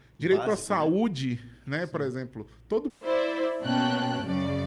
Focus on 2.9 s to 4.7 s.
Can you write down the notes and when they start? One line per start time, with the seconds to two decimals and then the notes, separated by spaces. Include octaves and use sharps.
3.04 E4 C5 D5 E5
3.63 B2 A#3 C#4 G5 A5 F#6
4.23 F#2 C#3 D5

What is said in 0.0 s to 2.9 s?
Direito Básico, à né? saúde, né, né por exemplo. Todo